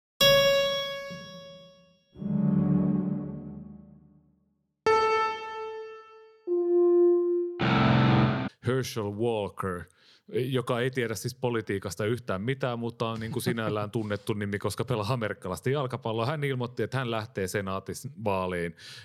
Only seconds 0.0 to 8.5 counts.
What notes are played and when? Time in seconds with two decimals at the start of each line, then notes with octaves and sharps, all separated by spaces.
0.21 C#5
2.15 D#2 D3 F#3 G#3
4.86 A4
6.48 F4
7.61 C2 A2